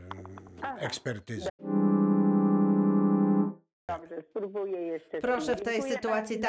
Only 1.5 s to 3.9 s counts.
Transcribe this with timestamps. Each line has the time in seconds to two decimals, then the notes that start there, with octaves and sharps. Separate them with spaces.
1.61 E3 G3 G#3 C4 D4